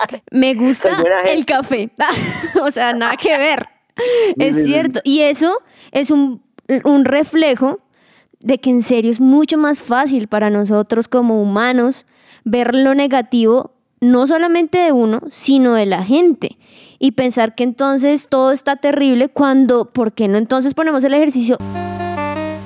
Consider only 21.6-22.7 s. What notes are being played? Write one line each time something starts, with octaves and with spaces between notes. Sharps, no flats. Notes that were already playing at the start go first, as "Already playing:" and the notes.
Already playing: G2
F4
F4
D4
D#4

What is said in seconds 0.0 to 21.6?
me gusta el café. o sea, nada que ver es cierto. Y eso es un, reflejo de que en serio es mucho más fácil para nosotros como humanos ver lo negativo, no solamente de uno, sino de la gente. y pensar que entonces todo está terrible cuando, ¿por qué no entonces ponemos el ejercicio